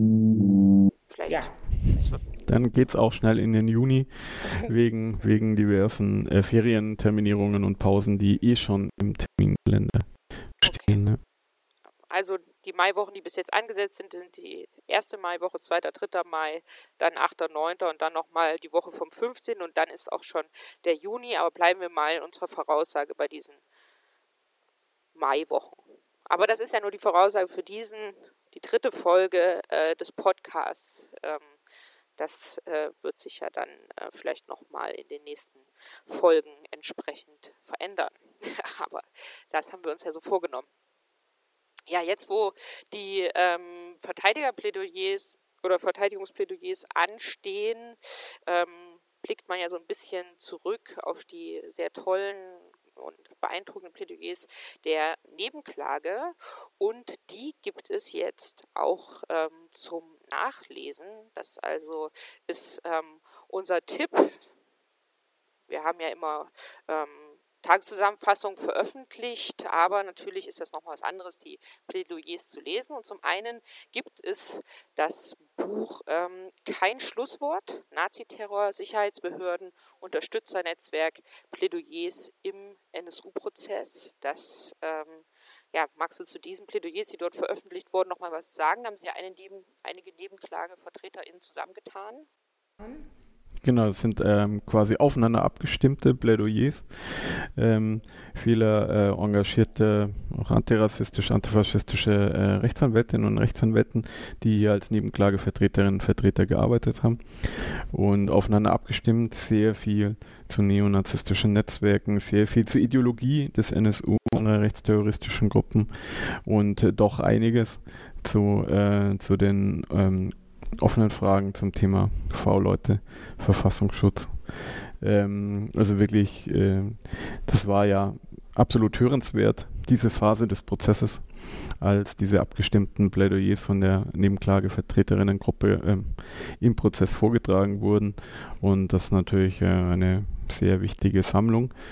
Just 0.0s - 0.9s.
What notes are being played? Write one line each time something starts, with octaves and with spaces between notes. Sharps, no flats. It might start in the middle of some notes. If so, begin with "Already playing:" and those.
Already playing: A2
G2